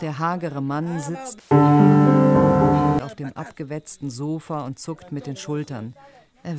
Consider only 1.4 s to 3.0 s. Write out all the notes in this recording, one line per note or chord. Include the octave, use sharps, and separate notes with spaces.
D3
G3
C4
D#2
D3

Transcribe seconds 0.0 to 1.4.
der hagere Mann sitzt